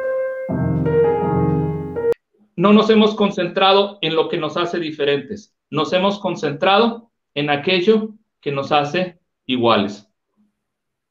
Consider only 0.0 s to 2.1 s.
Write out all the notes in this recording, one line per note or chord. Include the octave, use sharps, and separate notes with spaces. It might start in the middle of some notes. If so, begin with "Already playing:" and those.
Already playing: C5
F2 C3 D#3
A#4
G#4
F2 C3 D#3
A#4